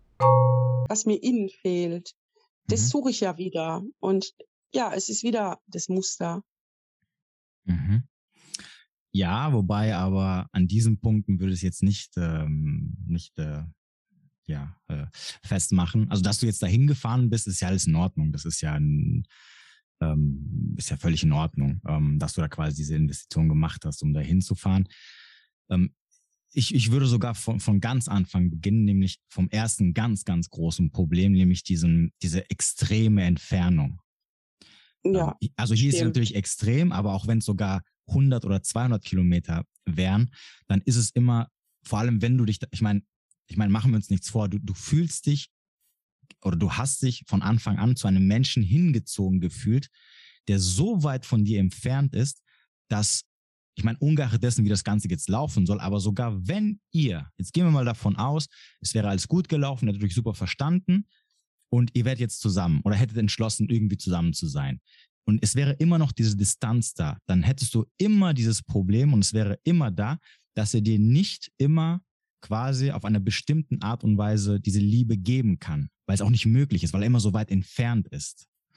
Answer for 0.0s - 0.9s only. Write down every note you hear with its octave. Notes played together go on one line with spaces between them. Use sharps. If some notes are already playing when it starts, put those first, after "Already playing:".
B2 C5 G#5 A#5 C#6